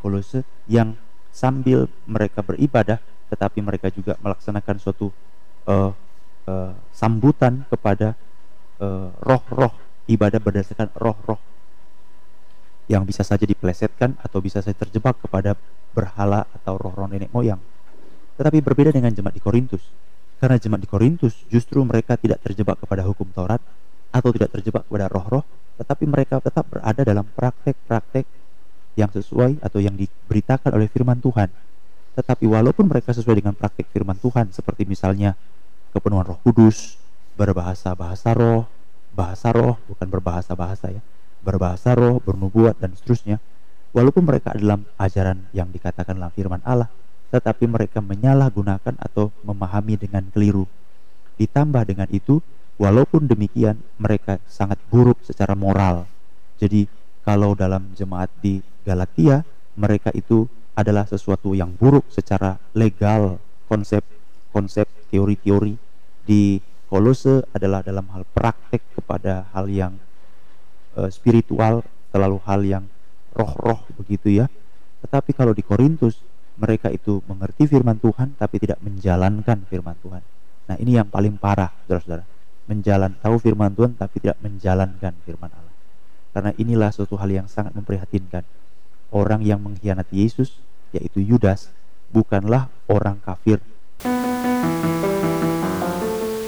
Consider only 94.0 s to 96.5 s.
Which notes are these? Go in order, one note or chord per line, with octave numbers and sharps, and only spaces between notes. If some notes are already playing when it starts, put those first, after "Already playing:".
B3
B3
B3
E3
E3
G3
E3
E3
F#2
F3
A3
A3